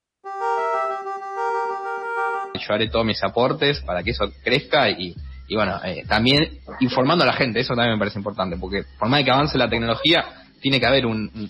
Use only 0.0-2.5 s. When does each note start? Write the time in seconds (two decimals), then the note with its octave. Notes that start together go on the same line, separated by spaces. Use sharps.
0.25 G4
0.41 A#4
0.57 E5
0.73 G4
0.89 G4
1.05 G4
1.20 G4
1.37 A#4
1.53 G4
1.69 G4
1.84 A#4
2.01 A#4
2.16 G4
2.32 G4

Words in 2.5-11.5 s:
yo haré todos mis aportes para que eso crezca y, y bueno, eh, también informando a la gente, eso también me parece importante, porque por más que avance la tecnología, tiene que haber un,